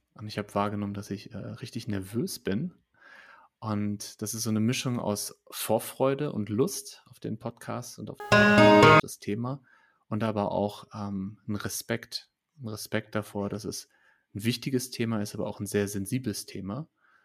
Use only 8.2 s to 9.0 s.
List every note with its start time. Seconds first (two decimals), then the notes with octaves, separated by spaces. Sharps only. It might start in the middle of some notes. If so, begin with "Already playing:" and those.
Already playing: G#4
8.32 G#3
8.58 D#4
8.83 D#3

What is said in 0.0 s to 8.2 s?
Und ich habe wahrgenommen, dass ich äh, richtig nervös bin. Und das ist so eine Mischung aus Vorfreude und Lust auf den Podcast und auf